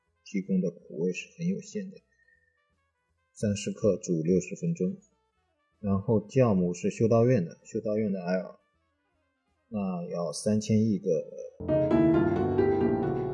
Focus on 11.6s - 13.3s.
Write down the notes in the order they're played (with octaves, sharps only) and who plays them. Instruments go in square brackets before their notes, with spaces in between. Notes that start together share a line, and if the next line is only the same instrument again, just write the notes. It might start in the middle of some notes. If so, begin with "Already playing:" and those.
Already playing: [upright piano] F1
[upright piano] C#3 [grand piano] D#4
[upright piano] D#2 [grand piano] E4
[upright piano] G2 [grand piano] F4
[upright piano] G1 [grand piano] F#4
[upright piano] A2 [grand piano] G4
[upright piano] A#1 [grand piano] G4
[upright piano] C#3 [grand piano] F#4